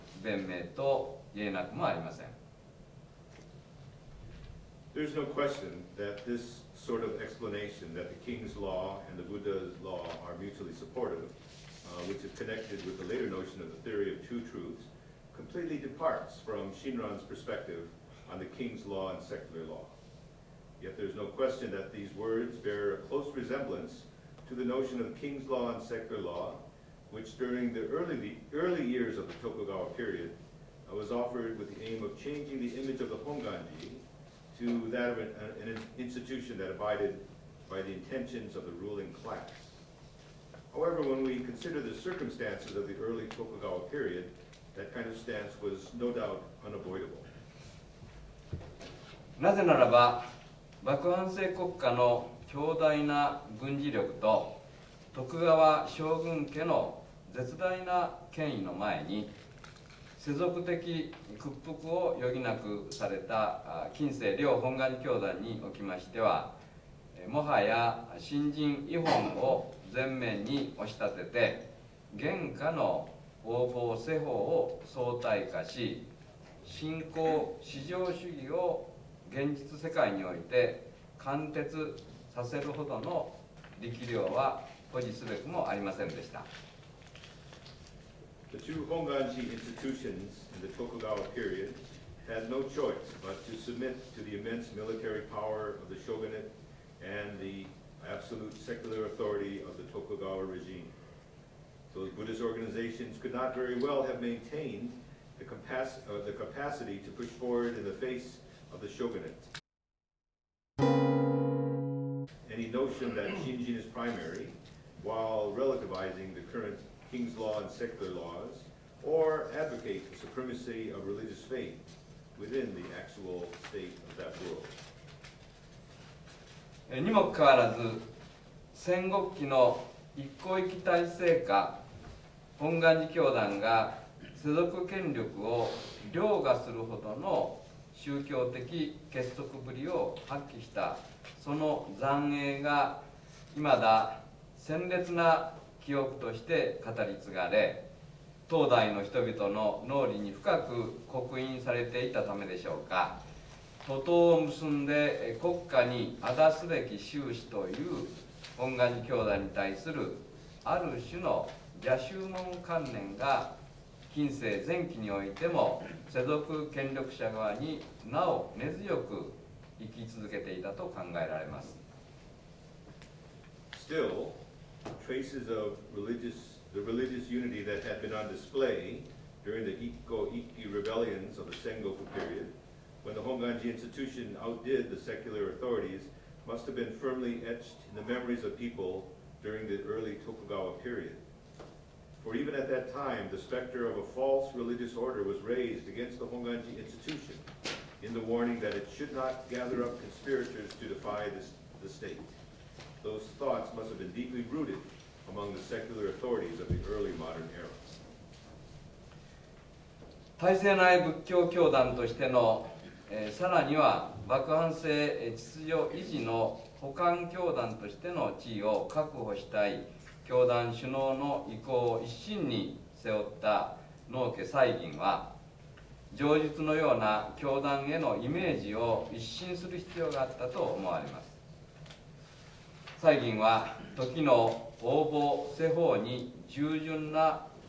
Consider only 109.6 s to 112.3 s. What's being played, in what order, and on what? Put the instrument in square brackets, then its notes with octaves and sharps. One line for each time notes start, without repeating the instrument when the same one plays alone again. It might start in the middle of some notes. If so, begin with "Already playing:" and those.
[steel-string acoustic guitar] C#3 B4 [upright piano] A#3 C4 C#4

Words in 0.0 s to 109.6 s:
弁明と言えなくもありません。There's no question that this sort of explanation that the king's law and the Buddha's law are mutually supportive, uh, which is connected with the later notion of the theory of two truths, completely departs from Shinran's perspective on the king's law and secular law. Yet there's no question that these words bear a close resemblance to the notion of king's law and secular law, which during the early, early years of the Tokugawa period uh, was offered with the aim of changing the image of the Honganji to that of an, an institution that abided by the intentions of the ruling class. However, when we consider the circumstances of the early Tokugawa period, that kind of stance was no doubt unavoidable. なぜならば幕藩制国家の強大な軍事力と徳川将軍家の絶大な権威の前に世俗的屈服を余儀なくされた近世両本願教団におきましてはもはや新人違反を前面に押し立てて現下の応募世法を相対化し信仰至上主義を現実世界において貫徹させるほどの力量は保持すべくもありませんでした。The two Honganji institutions in the Tokugawa period had no choice but to submit to the immense military power of the shogunate and the absolute secular authority of the Tokugawa regime. Those Buddhist organizations could not very well have maintained the, capac uh, the capacity to push forward in the face of the shogunate